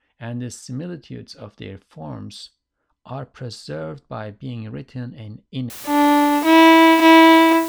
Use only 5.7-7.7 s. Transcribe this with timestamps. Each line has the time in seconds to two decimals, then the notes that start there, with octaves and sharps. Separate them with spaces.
5.88 D4
6.45 E4
7.02 E4